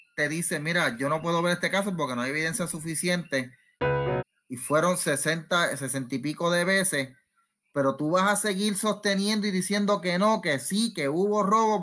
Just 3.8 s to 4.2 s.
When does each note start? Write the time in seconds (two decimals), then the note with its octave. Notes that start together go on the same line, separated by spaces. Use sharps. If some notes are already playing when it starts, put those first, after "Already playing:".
3.81 C#2 B4
4.06 B2 F#3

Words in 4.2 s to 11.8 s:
y fueron 60, 60 y pico de veces, pero tú vas a seguir sosteniendo y diciendo que no, que sí, que hubo robo,